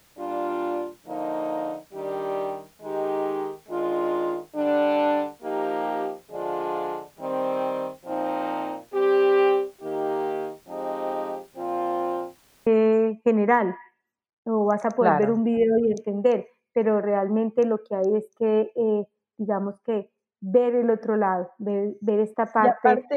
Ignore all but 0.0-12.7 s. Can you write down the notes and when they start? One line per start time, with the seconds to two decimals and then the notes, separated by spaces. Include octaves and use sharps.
0.18 A#2 G3 D4 F4
1.05 D3 F3 A#3 D#4
1.93 D#3 G3 D4 G4
2.81 D#3 G#3 D#4 G4
3.68 D#3 G#3 D4 F4
4.56 D3 G3 D4
5.43 F3 A#3 D#4 G4
6.31 D3 F3 G#3 D4 F4
7.19 D#3 G3 C4
8.06 A#2 F3 C4 D#4
8.93 G3 C4 G4
9.81 D#3 A#3 D#4 G4
10.68 F3 G#3 C4 D#4 G4
11.55 A#2 F3 C4 F4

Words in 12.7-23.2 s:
general o vas a poder ver un video y entender, pero realmente lo que hay es que, digamos que, ver el otro lado, ver, ver esta parte